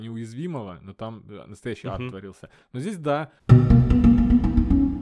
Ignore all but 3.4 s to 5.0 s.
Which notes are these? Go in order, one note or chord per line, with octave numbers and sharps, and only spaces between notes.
B2
A#3
B3
A#3
A#3
B3
D#4
D#4
C#4